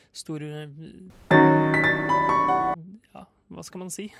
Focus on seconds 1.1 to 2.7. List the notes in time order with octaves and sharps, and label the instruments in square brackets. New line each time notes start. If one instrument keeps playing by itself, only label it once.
[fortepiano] D#3 F#3 C#4 F#4 [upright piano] A6
[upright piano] B6
A6
B5
C#6
F#5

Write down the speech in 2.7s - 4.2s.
Ja, hva skal man si?